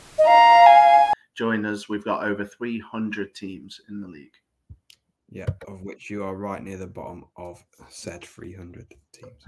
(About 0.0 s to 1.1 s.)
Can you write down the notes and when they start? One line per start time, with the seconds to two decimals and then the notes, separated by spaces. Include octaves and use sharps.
0.18 D#5
0.27 F5 A#5
0.67 G#5